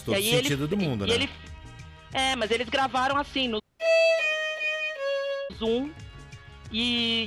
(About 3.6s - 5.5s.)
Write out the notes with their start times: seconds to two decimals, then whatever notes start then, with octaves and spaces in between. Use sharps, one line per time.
3.82 E5
4.21 D#5
4.60 D#5
4.98 C#5